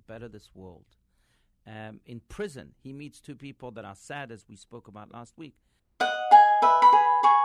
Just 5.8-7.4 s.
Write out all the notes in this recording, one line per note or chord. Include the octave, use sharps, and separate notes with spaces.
D#5 F#5
G#4 G#5
B4 E5
B5
G#4
G#4 C#6